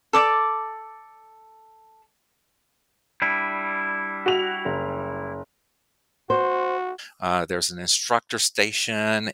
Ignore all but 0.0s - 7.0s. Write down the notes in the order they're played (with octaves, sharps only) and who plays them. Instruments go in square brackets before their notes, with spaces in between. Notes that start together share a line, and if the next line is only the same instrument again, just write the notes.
[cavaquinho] A4 D5 D6
[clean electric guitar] G3 D4 E4
[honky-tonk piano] F#4 F7
F#1
[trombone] F#4 [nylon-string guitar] C5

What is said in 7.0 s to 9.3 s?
Uh, there's an instructor station.